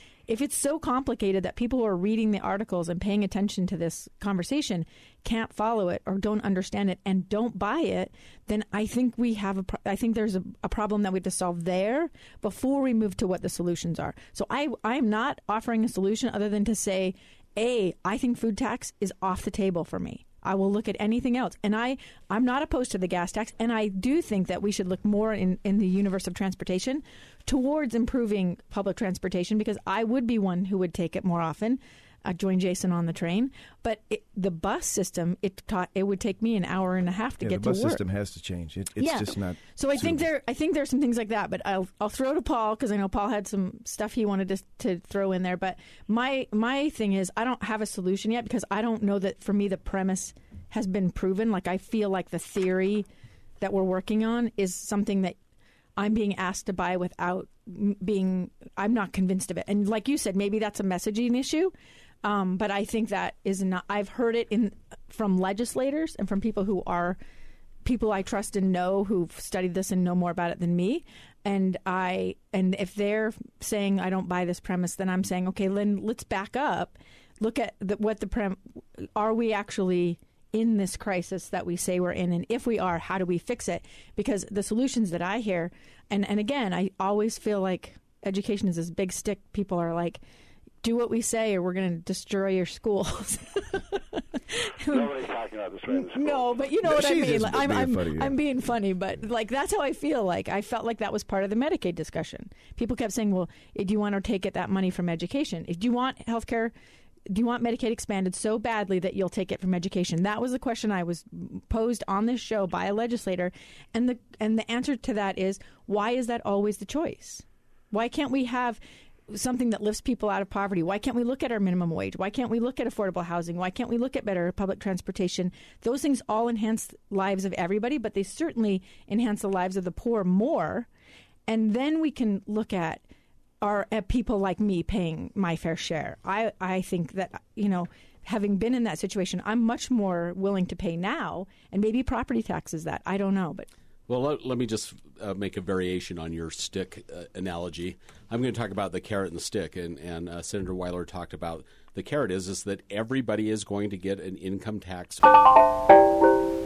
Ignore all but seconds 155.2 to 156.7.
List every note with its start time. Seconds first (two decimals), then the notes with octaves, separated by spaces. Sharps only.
155.23 D4 C5 A5 D6
155.34 A5 D6
155.45 G5 C6
155.56 D4 C5 E5 A5
155.89 E4 G4 C5 D5 G5
156.21 E4 G4 C5